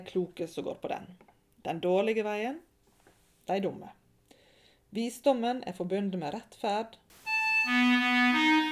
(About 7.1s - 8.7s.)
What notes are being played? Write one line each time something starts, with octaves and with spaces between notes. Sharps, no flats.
A5
B3
B3
D#4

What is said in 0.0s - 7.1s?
kloke som går på den. Den dårlige veien, de dumme. Visdommen er forbundet med rettferd